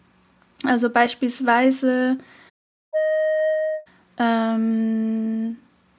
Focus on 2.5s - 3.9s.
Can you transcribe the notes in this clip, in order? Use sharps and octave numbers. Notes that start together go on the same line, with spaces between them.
D#5